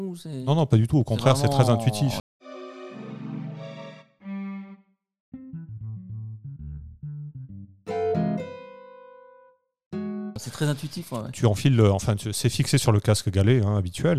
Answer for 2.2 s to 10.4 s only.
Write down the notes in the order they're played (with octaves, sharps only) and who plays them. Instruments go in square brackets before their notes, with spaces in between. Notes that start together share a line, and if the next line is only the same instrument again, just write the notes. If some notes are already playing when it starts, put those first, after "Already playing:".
[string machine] C4 F#4 D5 D#5 D6 D#6
C3 D#3 G3 A3
C#5 E5 A#5 D6
[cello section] G3
[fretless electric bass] C4
E3
A2
A2
F#3
A2
C#3
D2
D#1
D3
C3
G2
[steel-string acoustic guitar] F#2 A4 B4 F5 G5
C3 E3 G#3 F4
B4 C5
G#3 F#4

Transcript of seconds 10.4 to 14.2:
C'est très intuitif, ouais, ouais. Tu enfiles, le- enfin, tu- c'est fixé sur le casque galet hein, habituel.